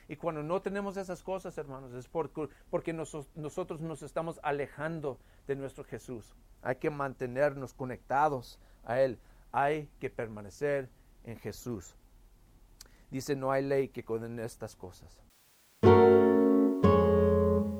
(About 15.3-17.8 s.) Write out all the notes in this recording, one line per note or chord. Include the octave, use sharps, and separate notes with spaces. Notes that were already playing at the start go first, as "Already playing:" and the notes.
A3 C#4 F#4 A4 A#4
F2 G#3 C#5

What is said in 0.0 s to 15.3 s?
Y cuando no tenemos esas cosas, hermanos, es porque, porque nosotros nos estamos alejando de nuestro Jesús. Hay que mantenernos conectados a Él. Hay que permanecer en Jesús. Dice, no hay ley que condene estas cosas.